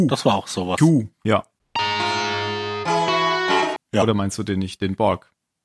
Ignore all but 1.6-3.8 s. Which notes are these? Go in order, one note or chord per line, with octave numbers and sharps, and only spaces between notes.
G#4 A#5
F4
E3 E4 G#4
F#4
F#2 G3 A4
D#4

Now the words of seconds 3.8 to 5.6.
Ja. Oder meinst du den nicht, den Borg?